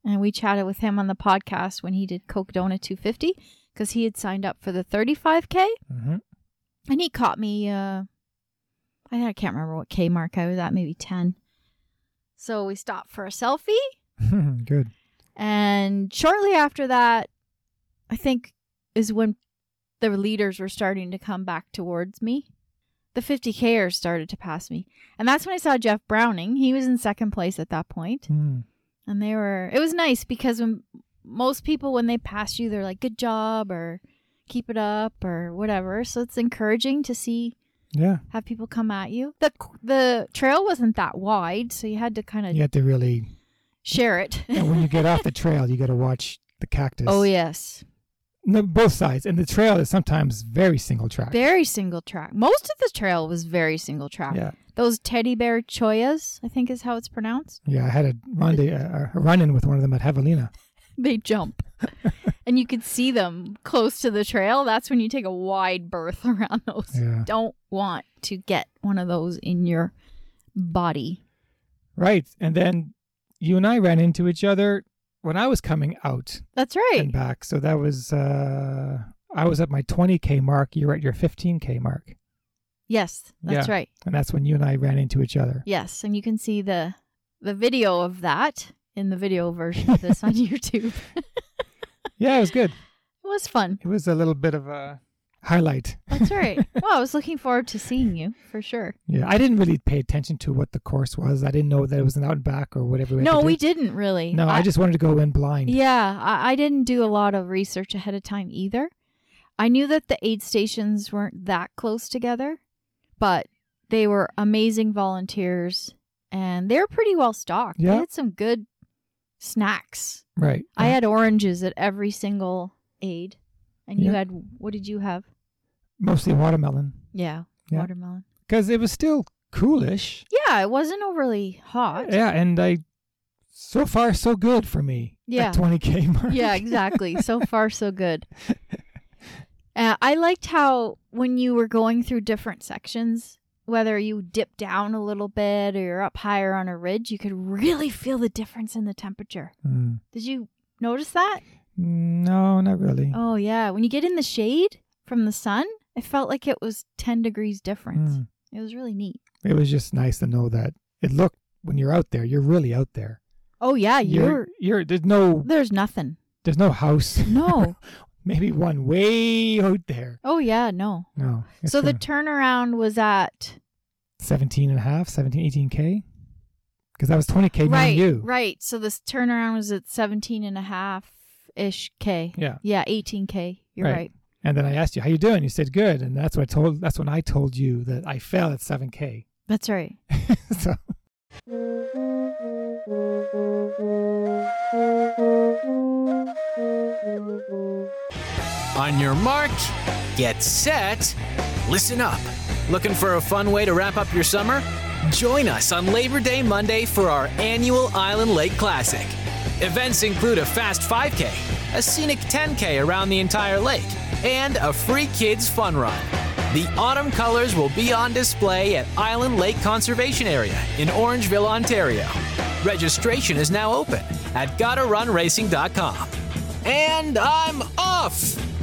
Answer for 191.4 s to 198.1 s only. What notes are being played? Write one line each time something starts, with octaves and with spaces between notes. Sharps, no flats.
A#3 C5
C4 D#5
A#3
G#3 C#5
G#3
G#3 D#5
F5
A#3
A#3 D#5
C4
D#5
F5
F5
D#5
A#3
G#3
G#4
A#4
C5
G3 C#5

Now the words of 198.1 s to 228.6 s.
On your mark, get set, listen up. Looking for a fun way to wrap up your summer? Join us on Labor Day Monday for our annual Island Lake Classic. Events include a fast 5K, a scenic 10K around the entire lake, and a free kids fun run. The autumn colors will be on display at Island Lake Conservation Area in Orangeville, Ontario. Registration is now open at gottarunracing.com. And I'm off!